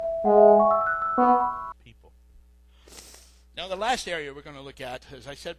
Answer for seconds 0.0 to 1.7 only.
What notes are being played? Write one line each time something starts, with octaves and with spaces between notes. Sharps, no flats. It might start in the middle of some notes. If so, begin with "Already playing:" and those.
Already playing: E5
G#3 F#5
E5
G#5
C#6
E6
E6
F#6
E6
B3 C#6
B5